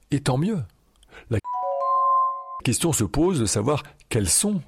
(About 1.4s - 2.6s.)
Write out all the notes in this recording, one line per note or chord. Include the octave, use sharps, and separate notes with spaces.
B5
F#5
C#5
F5
C6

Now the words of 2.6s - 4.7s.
question se pose de savoir quelles sont